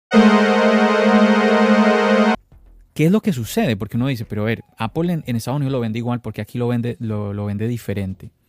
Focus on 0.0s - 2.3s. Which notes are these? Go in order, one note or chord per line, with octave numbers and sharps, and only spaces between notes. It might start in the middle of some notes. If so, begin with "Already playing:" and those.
G#3 A3 A#4 C5 D#5 F#5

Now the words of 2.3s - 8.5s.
¿qué es lo que sucede? Porque uno dice, pero a ver, Apple en, Estados Unidos lo vende igual porque aquí lo vende, lo, lo vende diferente,